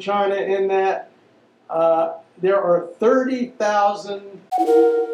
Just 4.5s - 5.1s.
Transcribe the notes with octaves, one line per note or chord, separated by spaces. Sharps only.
F#5
E4
A#4